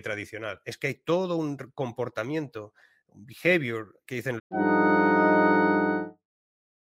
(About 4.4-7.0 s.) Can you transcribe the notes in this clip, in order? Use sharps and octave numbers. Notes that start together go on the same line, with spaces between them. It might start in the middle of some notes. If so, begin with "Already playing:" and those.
G2 F3 D#4 A4 D#5 F#5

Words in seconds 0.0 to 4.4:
tradicional, es que hay todo un comportamiento un behavior, que dicen